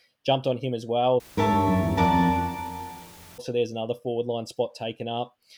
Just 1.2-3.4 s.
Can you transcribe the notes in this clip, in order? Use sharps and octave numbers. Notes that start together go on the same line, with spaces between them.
G#2 A#4 C#5 E5 A5
G2
F#2
E2
F2 A#4 D5 F#5 A5
F2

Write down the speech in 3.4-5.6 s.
So there's another forward line spot taken up.